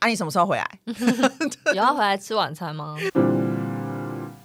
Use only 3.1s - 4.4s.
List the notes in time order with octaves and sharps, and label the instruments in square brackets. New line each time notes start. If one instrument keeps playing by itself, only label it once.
[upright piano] A#2 D3 E3 G3 C4 D4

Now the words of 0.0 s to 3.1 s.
啊，你什么时候回来？有要回来吃晚餐吗？